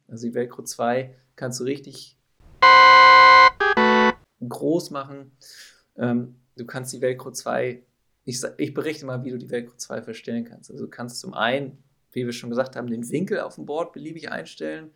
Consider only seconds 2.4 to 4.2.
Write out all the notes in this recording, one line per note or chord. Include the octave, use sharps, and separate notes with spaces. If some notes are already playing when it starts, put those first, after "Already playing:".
C5 F#5 B5 C6
G4 G#4
A3 F#4 B4